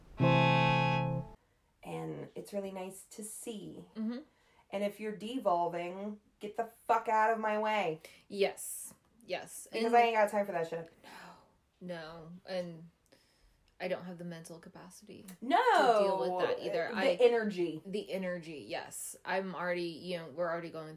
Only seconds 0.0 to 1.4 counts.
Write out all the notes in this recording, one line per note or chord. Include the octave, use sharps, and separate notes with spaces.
C3 E3 A3 C5 G#5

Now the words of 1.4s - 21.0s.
and it's really nice to see. Mhm. And if you're devolving, get the fuck out of my way yes, yes, because and I ain't got time for that shit. No. No, and I don't have the mental capacity. No, to deal with that either. The I- energy. The energy, yes. I'm already, you know, we're already going